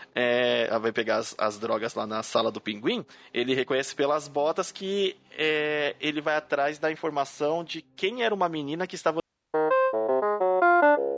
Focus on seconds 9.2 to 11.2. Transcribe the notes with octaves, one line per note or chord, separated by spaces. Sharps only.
D#3
C5
A2
C3
G#3
F#3
F4
D4
C#2